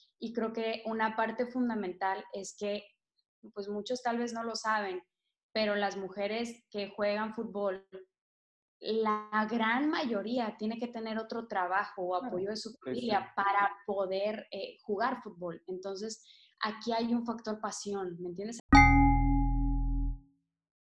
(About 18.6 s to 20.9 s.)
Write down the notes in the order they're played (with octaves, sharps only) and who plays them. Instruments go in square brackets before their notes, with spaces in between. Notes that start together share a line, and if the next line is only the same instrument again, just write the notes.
[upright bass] E1 [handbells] C#4 G#5 C7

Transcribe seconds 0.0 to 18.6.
Y creo que una parte fundamental es que, pues muchos tal vez no lo saben, pero las mujeres que juegan fútbol la gran mayoría tiene que tener otro trabajo o apoyo de su familia para poder eh, jugar fútbol. Entonces, aquí hay un factor pasión, ¿me entiendes?